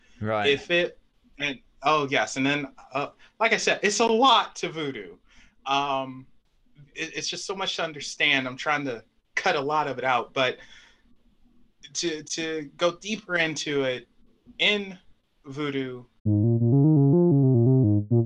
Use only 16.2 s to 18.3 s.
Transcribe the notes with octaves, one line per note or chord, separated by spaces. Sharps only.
G#2
A#2
A#2
C#3
D#3
C#3
F3
C#3
C3
A#2
C3
G#2
A#2